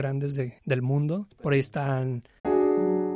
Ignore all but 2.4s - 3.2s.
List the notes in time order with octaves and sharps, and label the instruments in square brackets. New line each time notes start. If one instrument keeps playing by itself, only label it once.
[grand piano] D4 F#4 G#4
F#3